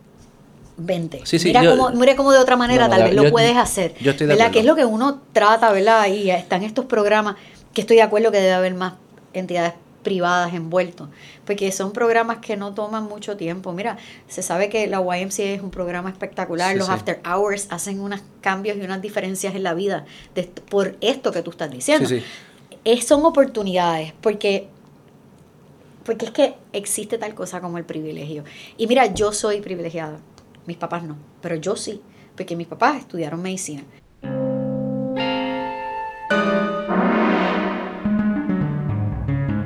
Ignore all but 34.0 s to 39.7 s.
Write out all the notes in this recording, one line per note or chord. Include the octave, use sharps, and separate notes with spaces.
C#2 C4
G#4 A#4 F5 A5
F3 G3 G#3 E4 D5 D#6 F#6
F#3 G3 A3 B3 D#4 F4
G#3
G#3
D4
F#3
D3
G#2
B1
C#3
G#2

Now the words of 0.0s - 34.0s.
vente. Sí, sí, mira, yo- cómo, mira cómo de otra manera No, tal vez lo puedes hacer. yo estoy de ¿Verdad? Que es lo que uno trata, ¿verdad? Y están estos programas que estoy de acuerdo que debe haber más entidades privadas envueltos, porque son programas que no toman mucho tiempo. Mira, se sabe que la YMCA es un programa espectacular, Sí, los sí. after hours hacen unos cambios y unas diferencias en la vida de por esto que tú estás diciendo. Sí. Es- son oportunidades, porque, porque es que existe tal cosa como el privilegio. Y mira, yo soy privilegiada, mis papás no, pero yo sí, porque mis papás estudiaron medicina,